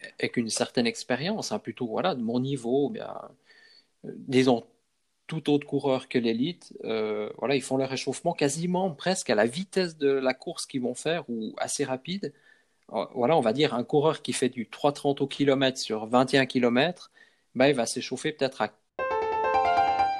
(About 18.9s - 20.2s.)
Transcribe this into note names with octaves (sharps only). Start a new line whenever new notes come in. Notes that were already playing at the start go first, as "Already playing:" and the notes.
C5
A4
A4
A4
C5
G5
F5
G5
G5
G5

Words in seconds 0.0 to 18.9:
avec une certaine expérience, hein, plutôt voilà, de mon niveau, bien disons, tout autre coureur que l'élite, euh, voilà, ils font leur réchauffement quasiment presque à la vitesse de la course qu'ils vont faire ou assez rapide. Euh, voilà, on va dire un coureur qui fait du 3,30 au kilomètre sur 21 km, ben, il va s'échauffer peut-être à